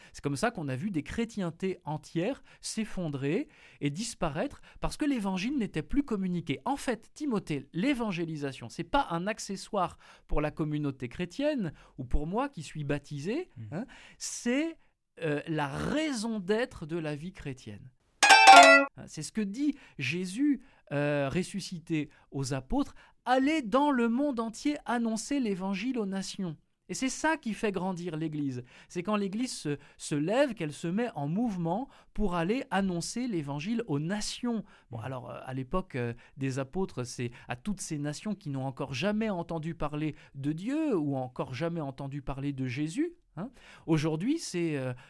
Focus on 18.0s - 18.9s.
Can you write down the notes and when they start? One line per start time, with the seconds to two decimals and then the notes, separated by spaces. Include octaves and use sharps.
18.23 G#5
18.29 A4 G5
18.47 G5
18.52 C#4 F5
18.63 E5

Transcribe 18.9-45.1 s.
Hein. C'est ce que dit Jésus euh, ressuscité aux apôtres, allez dans le monde entier annoncer l'évangile aux nations. Et c'est ça qui fait grandir l'Église. C'est quand l'Église se, lève, qu'elle se met en mouvement pour aller annoncer l'Évangile aux nations. Bon, alors euh, à l'époque euh, des apôtres, c'est à toutes ces nations qui n'ont encore jamais entendu parler de Dieu ou encore jamais entendu parler de Jésus. Hein. Aujourd'hui, c'est euh,